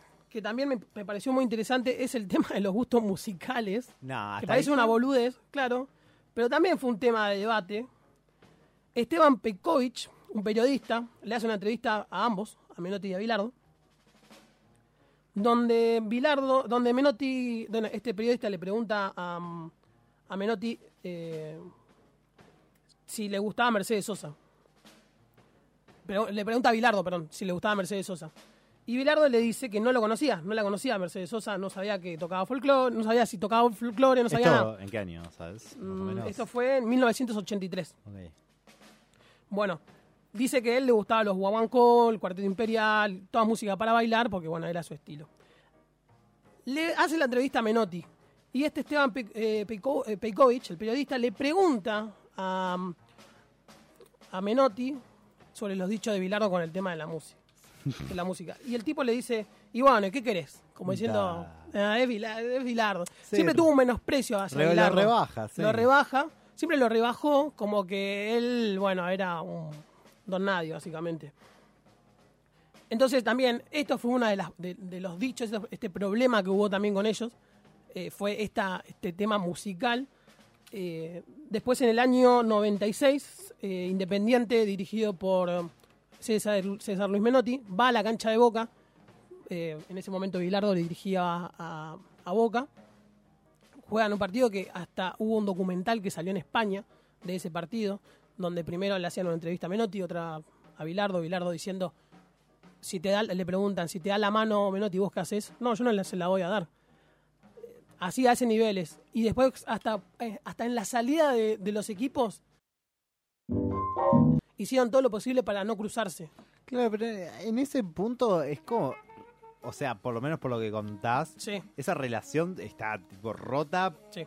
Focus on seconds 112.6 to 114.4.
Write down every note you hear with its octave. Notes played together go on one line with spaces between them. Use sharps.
E2 G2
C6
C#5 D#5 G5 A#5 C6 C#6
E2 D#3 A3 B3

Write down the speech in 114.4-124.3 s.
hicieron todo lo posible para no cruzarse. Claro, pero en ese punto es como. O sea, por lo menos por lo que contás, Sí. esa relación está tipo rota Sí.